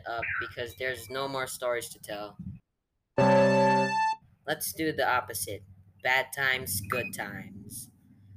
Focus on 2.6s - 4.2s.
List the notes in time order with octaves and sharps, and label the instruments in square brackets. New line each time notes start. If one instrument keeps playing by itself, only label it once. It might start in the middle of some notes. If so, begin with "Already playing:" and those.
[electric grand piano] C3 G3 [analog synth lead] C#5 [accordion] A5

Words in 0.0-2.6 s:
up because there's no more stories to tell.